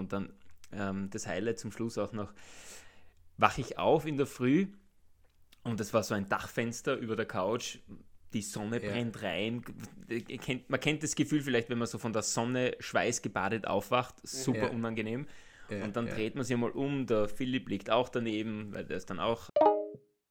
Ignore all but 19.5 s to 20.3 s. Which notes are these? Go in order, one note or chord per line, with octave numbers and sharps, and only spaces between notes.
D#4 G#4 D5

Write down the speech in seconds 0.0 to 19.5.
Und dann ähm, das Highlight zum Schluss auch noch, wache ich auf in der Früh und es war so ein Dachfenster über der Couch. Die Sonne brennt ja. rein. Man kennt das Gefühl vielleicht, wenn man so von der Sonne schweißgebadet aufwacht. Super ja. unangenehm. Ja, und dann ja. dreht man sich mal um, der Philipp liegt auch daneben, weil der ist dann auch